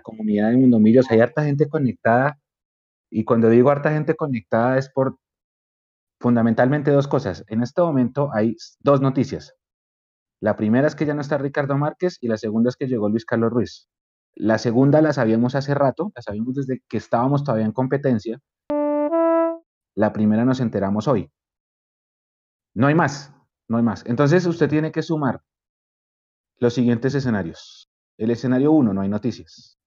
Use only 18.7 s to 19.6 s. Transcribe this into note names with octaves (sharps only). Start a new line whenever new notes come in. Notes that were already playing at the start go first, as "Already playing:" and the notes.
Already playing: D4
E4